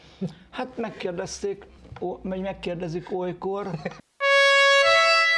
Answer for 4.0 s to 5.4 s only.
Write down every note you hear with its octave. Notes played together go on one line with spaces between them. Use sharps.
C#5
E5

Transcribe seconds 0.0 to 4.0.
Hát megkérdezték, vagy megkérdezik olykor,